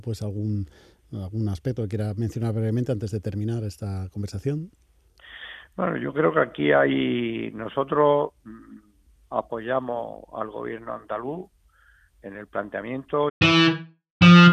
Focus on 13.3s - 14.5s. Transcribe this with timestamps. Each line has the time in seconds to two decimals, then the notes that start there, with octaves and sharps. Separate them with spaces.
13.42 E3
14.22 F3